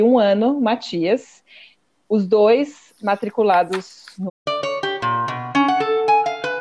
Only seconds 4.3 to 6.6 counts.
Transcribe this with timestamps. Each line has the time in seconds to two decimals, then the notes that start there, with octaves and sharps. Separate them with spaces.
4.47 D5
4.63 C#5
4.83 G4
5.02 A#2
5.28 B2
5.55 C#4
5.68 F#5
5.80 A4
6.08 G#5
6.26 F5
6.44 B4